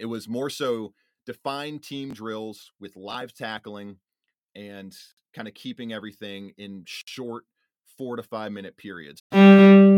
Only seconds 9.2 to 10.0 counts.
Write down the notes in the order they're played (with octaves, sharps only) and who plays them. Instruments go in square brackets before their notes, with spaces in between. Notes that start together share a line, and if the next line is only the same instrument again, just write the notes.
[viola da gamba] G3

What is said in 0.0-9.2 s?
It was more so defined team drills with live tackling and kind of keeping everything in short four to five minute periods.